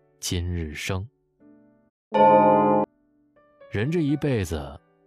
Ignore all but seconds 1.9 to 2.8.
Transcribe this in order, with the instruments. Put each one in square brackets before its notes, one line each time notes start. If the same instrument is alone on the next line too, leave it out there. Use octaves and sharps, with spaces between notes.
[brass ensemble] D2 G#2 G#3 [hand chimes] C5 A5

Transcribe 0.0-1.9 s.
今日生。”